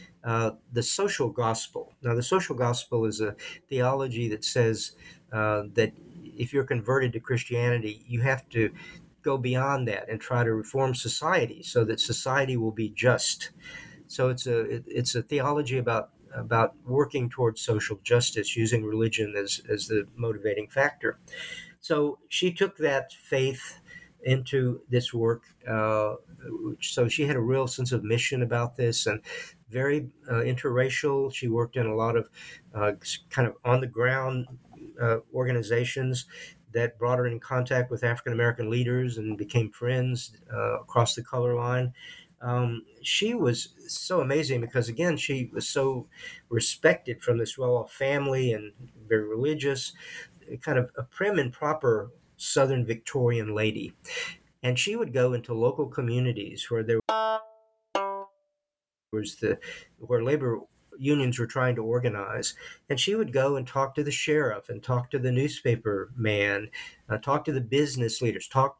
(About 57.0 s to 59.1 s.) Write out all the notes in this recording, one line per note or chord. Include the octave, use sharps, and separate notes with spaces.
A3
G3